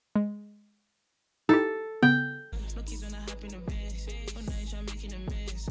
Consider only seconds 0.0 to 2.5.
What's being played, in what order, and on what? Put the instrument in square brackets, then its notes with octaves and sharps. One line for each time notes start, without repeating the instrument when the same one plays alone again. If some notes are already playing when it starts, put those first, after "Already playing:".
[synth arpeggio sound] G#3
[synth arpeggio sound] D#4 E4 G4 [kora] A4
[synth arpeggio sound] C#3 B3 [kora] G5